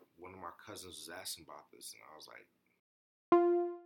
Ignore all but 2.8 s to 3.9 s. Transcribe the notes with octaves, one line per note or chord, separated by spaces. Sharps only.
F4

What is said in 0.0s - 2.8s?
one of my cousins was asking about this, and I was like,